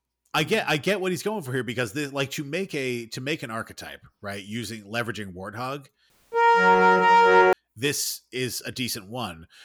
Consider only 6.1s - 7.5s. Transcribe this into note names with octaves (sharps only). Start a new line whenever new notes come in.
A#4
F#3
A#4
A#4
F#3